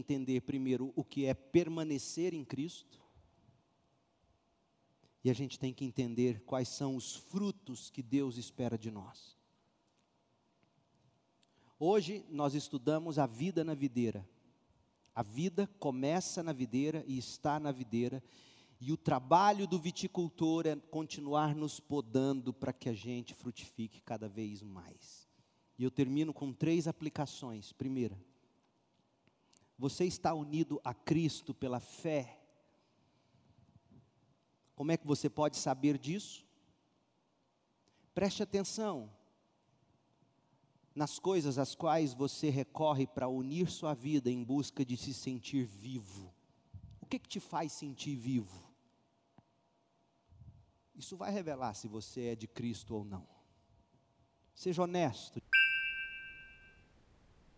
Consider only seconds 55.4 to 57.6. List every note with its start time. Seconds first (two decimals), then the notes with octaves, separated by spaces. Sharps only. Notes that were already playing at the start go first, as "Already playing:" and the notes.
55.53 G6 D7 E7 F7